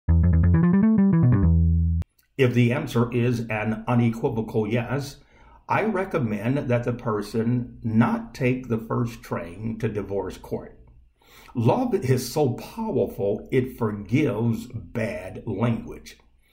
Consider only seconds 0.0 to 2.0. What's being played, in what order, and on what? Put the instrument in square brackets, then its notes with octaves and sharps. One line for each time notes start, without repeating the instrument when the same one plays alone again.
[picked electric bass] E2
F2
E2
F2
E3
F3
G3
A3
G3
E3
B2
G2
E2